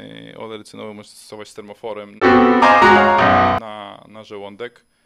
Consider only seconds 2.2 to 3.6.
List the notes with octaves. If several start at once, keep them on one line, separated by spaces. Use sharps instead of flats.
B3 C4 F#4 G4 A4
C5 D#5 F5 G#5 A#5 D6
G#3 F#4 A#5 F#6
C#5 F5
B1 F#2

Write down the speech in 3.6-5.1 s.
na, na żołądek